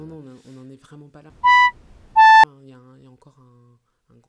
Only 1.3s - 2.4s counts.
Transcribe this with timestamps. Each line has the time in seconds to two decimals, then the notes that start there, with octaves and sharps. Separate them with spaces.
1.44 B5
2.16 A5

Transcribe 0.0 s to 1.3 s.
Non, non, on n'en est vraiment pas là.